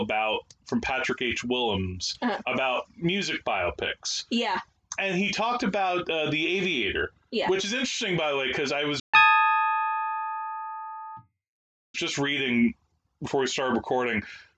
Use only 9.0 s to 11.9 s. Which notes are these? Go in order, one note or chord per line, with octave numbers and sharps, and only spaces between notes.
A5 D#6 G#6